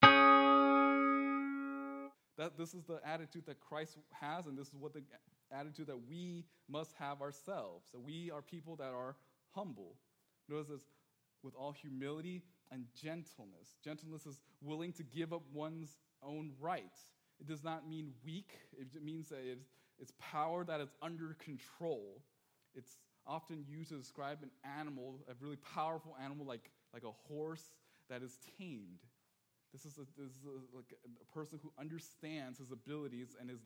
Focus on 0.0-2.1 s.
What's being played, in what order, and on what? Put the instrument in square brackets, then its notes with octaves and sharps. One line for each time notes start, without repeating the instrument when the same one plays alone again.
[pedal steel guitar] C#4 G#4 G6 [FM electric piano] D#6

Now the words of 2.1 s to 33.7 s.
That this is the attitude that Christ has, and this is what the attitude that we must have ourselves. That we are people that are humble. Notice this with all humility, and gentleness. Gentleness is willing to give up one's own rights. It does not mean weak, it means that it's, it's power that is under control. It's often used to describe an animal, a really powerful animal like, like a horse that is tamed. This is, a, this is a, like a person who understands his abilities and his